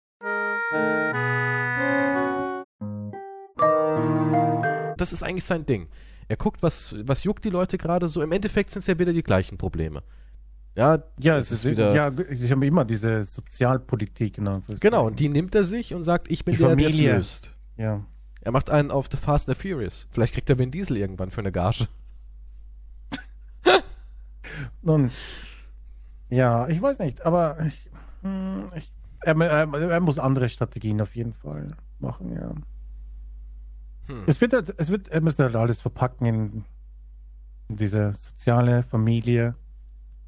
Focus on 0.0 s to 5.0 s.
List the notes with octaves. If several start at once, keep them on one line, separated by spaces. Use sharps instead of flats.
G#3 A#4
D#3 A3
B2 B3 G#4
C#4 C5
F#4
G#2
G4
D#3 B4 D#5 D6
A#2 E4
F5
G4 A4 F5 G6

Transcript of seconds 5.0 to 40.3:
Das ist eigentlich sein Ding. Er guckt, was, was juckt die Leute gerade so. Im Endeffekt sind es ja wieder die gleichen Probleme. Ja, Ja, es ist wieder. ja, ich habe immer diese Sozialpolitik. Genau, genau, und die nimmt er sich und sagt, ich bin Die der, der es löst. Ja. Er macht einen auf The Fast and Furious. Vielleicht kriegt er Vin Diesel irgendwann für eine Gage. Nun, ja, ich weiß nicht, aber ich, hm, ich, er, er, er muss andere Strategien auf jeden Fall machen, ja. Hm. Es wird, halt- es wird, er müsste halt alles verpacken in, in diese soziale Familie,